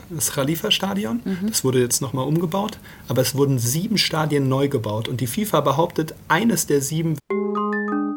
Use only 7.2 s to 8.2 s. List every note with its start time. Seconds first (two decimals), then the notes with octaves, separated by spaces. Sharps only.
7.30 G#3 G4
7.55 C6 D#6
7.73 A6
7.88 D4 D#6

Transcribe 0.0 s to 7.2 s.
das Khalifa-Stadion. Mhm. Das wurde jetzt nochmal umgebaut. Aber es wurden sieben Stadien neu gebaut. Und die FIFA behauptet, eines der sieben